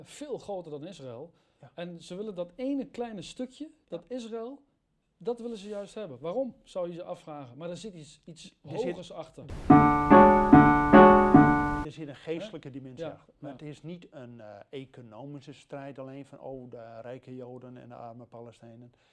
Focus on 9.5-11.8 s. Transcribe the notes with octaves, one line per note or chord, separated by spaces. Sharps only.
D3
G#3 D4 F#4 C#5
D3
G#3 D4 F#4 C#5
D3